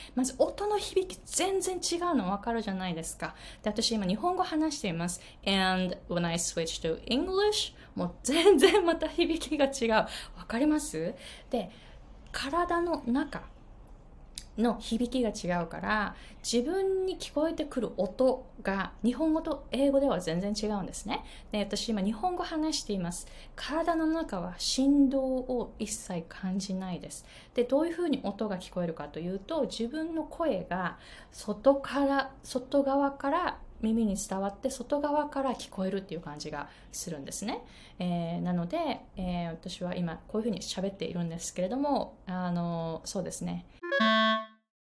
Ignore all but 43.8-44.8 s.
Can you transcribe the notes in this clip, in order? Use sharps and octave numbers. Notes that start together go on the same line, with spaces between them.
F4
C#5
A3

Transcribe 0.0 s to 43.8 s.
まず音の響き全然違うの分かるじゃないですか。で私今日本語話しています。And when I switch to English もう全然また響きが違う。分かります？で体の中の響きが違うから自分に聞こえてくる音が日本語と英語では全然違うんですね。で私今日本語話しています。体の中は振動を一切感じないです。でどういうふうに音が聞こえるかというと自分の声が外から外側から耳に伝わって外側から聞こえるっていう感じがするんですね、えー、なので、えー、私は今こういうふうに喋っているんですけれどもあのそうですね。